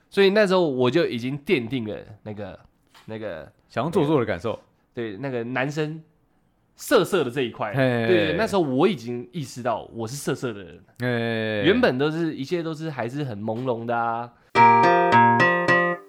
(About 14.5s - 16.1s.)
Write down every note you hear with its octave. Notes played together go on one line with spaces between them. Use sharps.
A#2 G4 A#4
F3
A#2
F3
F3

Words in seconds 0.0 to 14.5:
所以那时候我就已经奠定了那个那个想要做作的感受，对那个男生色色的这一块，哎对对，那时候我已经意识到我是色色的人，哎，原本都是一切都是还是很朦胧的啊，